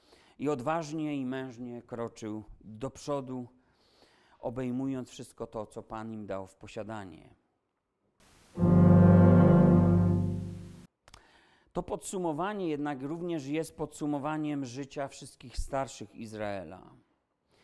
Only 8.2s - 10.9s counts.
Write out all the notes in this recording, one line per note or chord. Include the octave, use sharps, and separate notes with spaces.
G1 F3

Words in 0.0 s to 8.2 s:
I odważnie i mężnie kroczył do przodu, obejmując wszystko to, co Pan im dał w posiadanie.